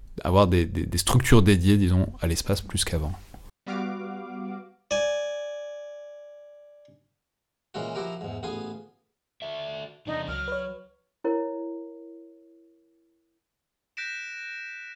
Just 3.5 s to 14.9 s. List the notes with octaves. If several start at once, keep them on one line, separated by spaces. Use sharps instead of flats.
G3 B3 F#4 F5 D6
D5 G#5
A#2 E3 G#3 C#4 F#4
F3 E4 F#4 G4 A#4
E2 G#2
A1 B3 F4 G#4 G#5
F#4 A4 E5
E2 C3 D4 D#4
C#2 F#3 F6
B4 C#5
E4 A#4 C#5
F#6 G6 A#6 B6 D7 E7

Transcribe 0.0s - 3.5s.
avoir des, structures dédiées, disons, à l'espace plus qu'avant